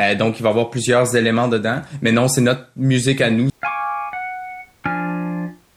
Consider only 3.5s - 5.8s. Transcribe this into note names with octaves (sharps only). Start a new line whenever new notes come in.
F5 G#5 C#6 D6
F#5
F3 D4 G#5 F6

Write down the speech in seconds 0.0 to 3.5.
donc il va y avoir plusieurs éléments dedans. Mais non, c'est notre musique à nous.